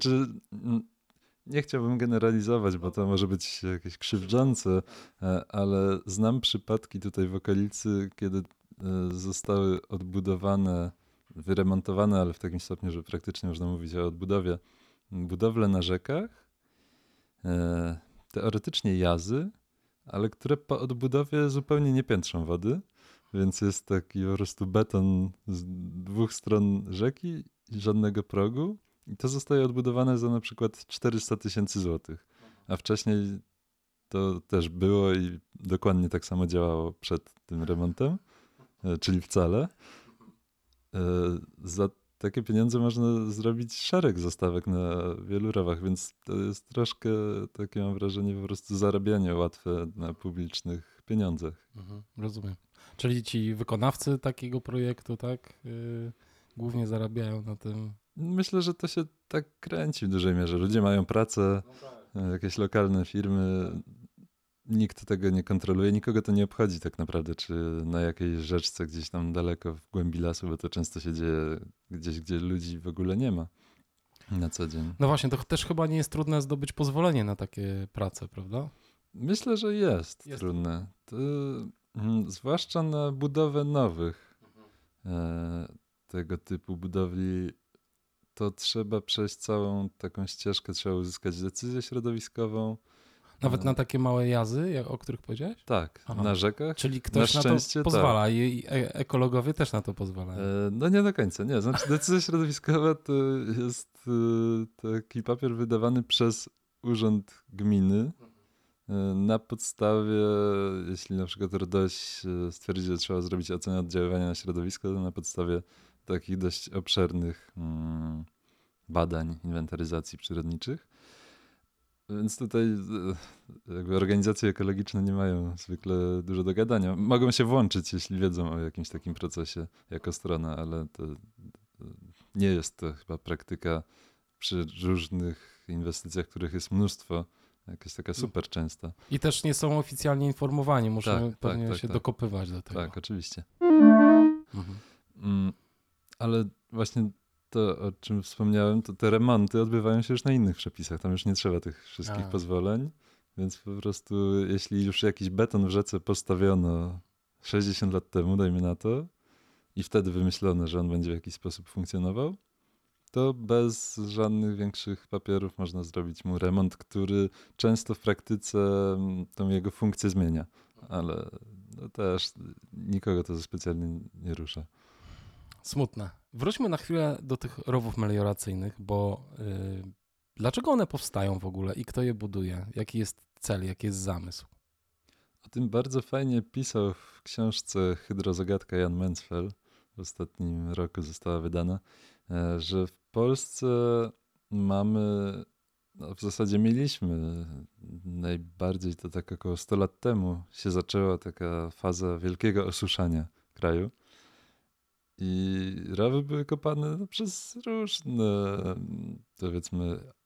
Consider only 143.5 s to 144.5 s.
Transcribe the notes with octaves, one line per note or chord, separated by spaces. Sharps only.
F4
D#4
A3 D4
D4
D#4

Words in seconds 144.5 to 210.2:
Mhm. Ale właśnie to, o czym wspomniałem, to te remonty odbywają się już na innych przepisach. Tam już nie trzeba tych wszystkich A. pozwoleń. Więc po prostu, jeśli już jakiś beton w rzece postawiono 60 lat temu, dajmy na to, i wtedy wymyślono, że on będzie w jakiś sposób funkcjonował, to bez żadnych większych papierów można zrobić mu remont, który często w praktyce mm, tą jego funkcję zmienia. Ale no też nikogo to specjalnie nie rusza. Smutne. Wróćmy na chwilę do tych rowów melioracyjnych, bo yy, dlaczego one powstają w ogóle i kto je buduje? Jaki jest cel, jaki jest zamysł? O tym bardzo fajnie pisał w książce Hydrozagadka Jan Mansfeld. w ostatnim roku została wydana, e, że w Polsce mamy, no w zasadzie mieliśmy, najbardziej to tak około 100 lat temu się zaczęła taka faza wielkiego osuszania kraju. I rowy były kopane no, przez różne, powiedzmy,